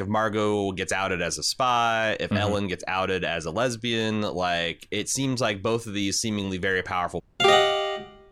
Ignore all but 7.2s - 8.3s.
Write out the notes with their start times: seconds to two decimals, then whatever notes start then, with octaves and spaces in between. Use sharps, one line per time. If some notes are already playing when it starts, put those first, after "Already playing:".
7.40 F5
7.44 G4
7.48 D#5
7.53 F#5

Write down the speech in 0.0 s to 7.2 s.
if Margo gets outed as a spy, if Mhm. Ellen gets outed as a lesbian, like it seems like both of these seemingly very powerful